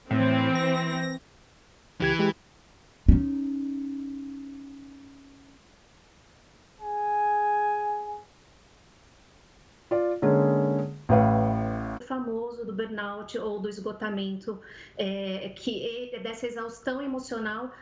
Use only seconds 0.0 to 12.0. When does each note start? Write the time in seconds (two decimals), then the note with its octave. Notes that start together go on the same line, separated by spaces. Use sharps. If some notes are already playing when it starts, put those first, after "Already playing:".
0.11 A2 E3 C4
0.55 A#6
2.01 C#2 E3 G4 G#6
2.19 G#3 G4
3.09 C#4 D#4
6.82 G#4 G#5
9.91 F4 D5
10.22 D3 G#3 A#3 C#4 G#4
11.09 A1 A2 B4 F5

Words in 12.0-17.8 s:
famoso do burnout ou do esgotamento, é, que é dessa exaustão emocional